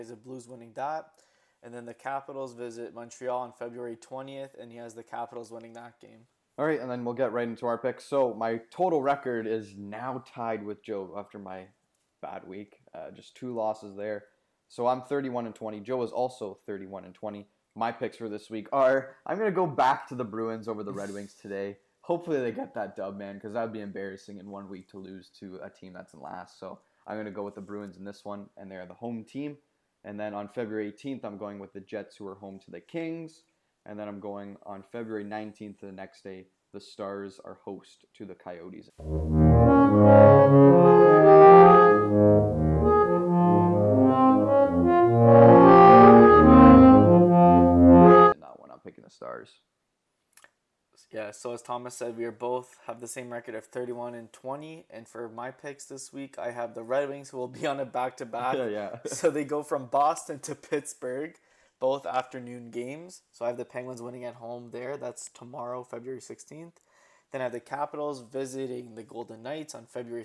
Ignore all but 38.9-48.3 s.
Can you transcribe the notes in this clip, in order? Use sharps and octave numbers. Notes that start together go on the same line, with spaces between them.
D#2
D#2
A#2
C#4
G#2
C#4
C#3
C#3
F3
G#4
D#3
G4
F3
G#4
G#2
G#2
D#2
D#2
A#2
G#4
F3
F3
G#2
G#2
C3
C4
G#2
C#4
F2
F4
A#2
C#4
F3
G4
A#2
G#4
D#2
C4
G#2
G#2
F3
F3
F2
F2
F3
G#4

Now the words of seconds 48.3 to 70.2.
in that one. I'm picking the Stars. Yeah, so as Thomas said, we are both have the same record of 31 and 20. And for my picks this week, I have the Red Wings who will be on a back to back. Yeah, yeah. So they go from Boston to Pittsburgh, both afternoon games. So I have the Penguins winning at home there. That's tomorrow, February 16th. Then I have the Capitals visiting the Golden Knights on February